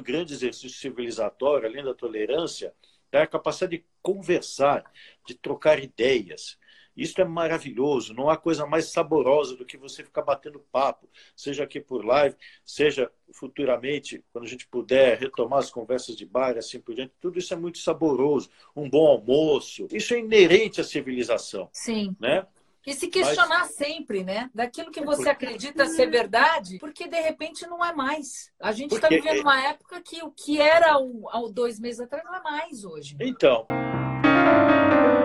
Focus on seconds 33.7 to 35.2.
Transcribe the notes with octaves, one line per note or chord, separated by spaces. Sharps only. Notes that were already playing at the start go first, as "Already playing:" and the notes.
Already playing: C2 C3 D#3 A#3 C4
C2
D#3 C#4 D#4
F4
D4 E4
G#2
C#4 D#4
G#2
C4 D4
B3